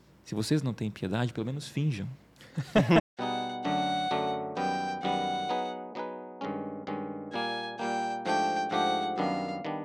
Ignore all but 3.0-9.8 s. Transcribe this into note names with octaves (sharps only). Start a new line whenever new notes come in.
B2 G3 B3 D#4 G#4 F#5
F#2 D3 F#3 A3 D4 F#5
F#2 D3 F#3 A3 D4
F#2 D#3 G3 B3 G5
F#2 D#3 G3 B3 F#5
F#3 B3 D#4 G#4 B4
F#3 B3 D#4 G#4 B4
G2 D#3 G#3 C#4
G2 D#3 G#3 C#4
A#2 G3 A#3 G#5
A#2 G3 A#3 G5
G#2 F3 A3 D4 G4 G5
G#2 F3 A3 D4 G4 F#5
F#2 D#3 G3 B3 D4 F5
D#3 G3 B3 D4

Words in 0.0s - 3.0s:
se vocês não têm piedade, pelo menos finjam.